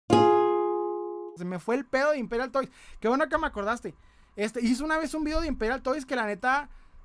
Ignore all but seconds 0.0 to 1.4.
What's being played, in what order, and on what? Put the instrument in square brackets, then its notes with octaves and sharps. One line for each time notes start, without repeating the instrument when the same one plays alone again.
[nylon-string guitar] F4 G#4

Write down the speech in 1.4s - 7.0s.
Se me fue el pedo de Imperial Toys. Qué bueno que me acordaste. Este, hizo una vez un video de Imperial Toys que la neta...